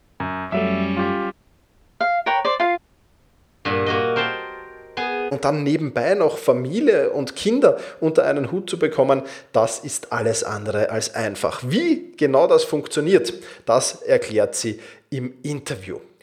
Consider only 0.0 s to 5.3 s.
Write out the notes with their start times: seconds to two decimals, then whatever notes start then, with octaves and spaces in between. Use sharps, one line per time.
0.20 F#2
0.52 F#2 F#3 G3 A3 C#4 E5
0.97 F4 G4
2.00 F5
2.26 A#4 B4 C#5 G5
2.45 C5 D5
2.60 F4 F5
3.65 G2 A#2 F#5
3.86 A#3 F#4 D#5
4.16 A#4 C5 G5 A5
4.97 B3 G#4 G#5